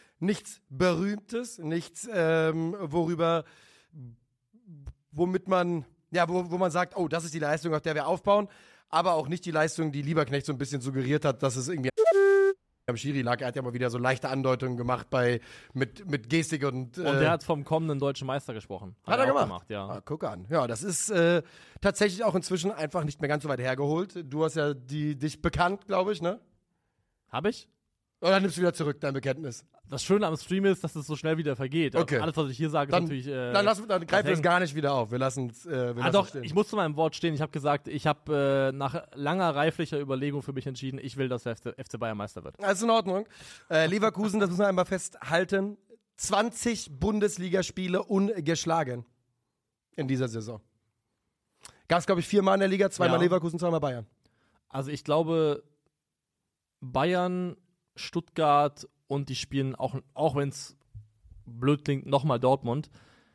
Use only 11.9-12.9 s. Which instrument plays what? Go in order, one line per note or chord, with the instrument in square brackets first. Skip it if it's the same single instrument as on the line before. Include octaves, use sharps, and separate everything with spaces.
[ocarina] A4
E5
G4